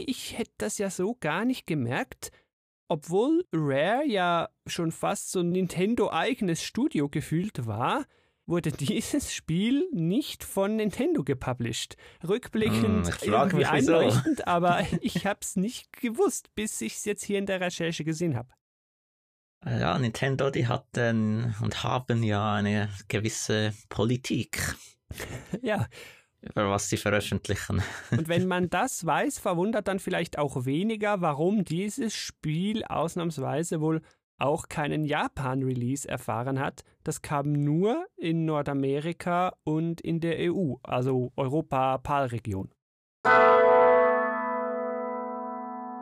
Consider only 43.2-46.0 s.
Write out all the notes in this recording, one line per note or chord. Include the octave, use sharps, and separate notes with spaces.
A3 B3 B4 E5